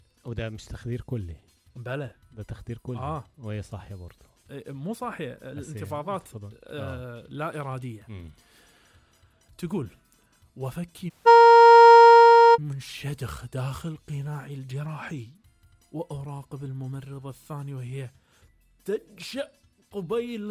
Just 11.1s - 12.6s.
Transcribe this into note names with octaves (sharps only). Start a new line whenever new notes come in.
A#4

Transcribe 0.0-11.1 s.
وده مش تخدير كلي. بلى. ده تخدير كلي. آه. وهي صاحيه برضه. إيه، مو هي- الانتفاضات تفضل. آه لا إرادية. مم. تقول وفكي